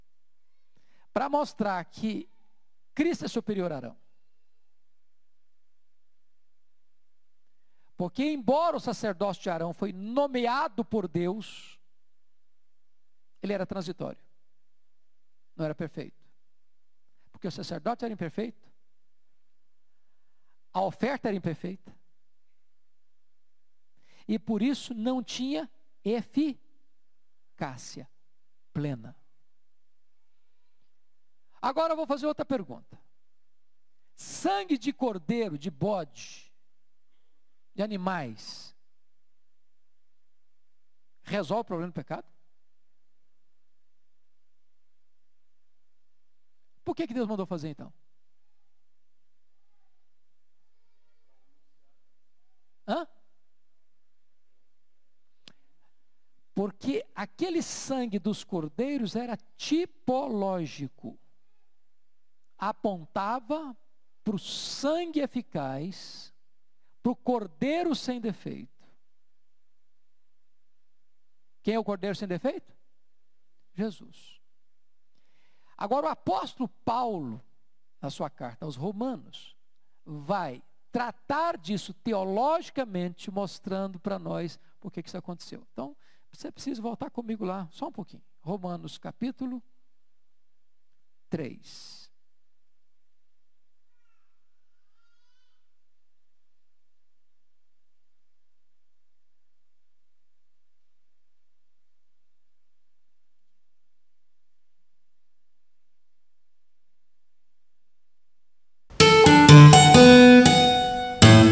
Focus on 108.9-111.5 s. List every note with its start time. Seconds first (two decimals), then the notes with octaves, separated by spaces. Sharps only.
109.00 A4
109.26 D4
109.49 D3
109.73 F#5
109.94 B3
110.46 F#5
111.22 A2